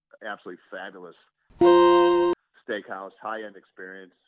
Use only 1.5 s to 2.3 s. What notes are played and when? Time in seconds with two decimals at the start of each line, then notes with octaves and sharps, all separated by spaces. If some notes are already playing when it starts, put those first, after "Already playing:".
1.61 F4 C5 A#5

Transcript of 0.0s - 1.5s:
absolutely fabulous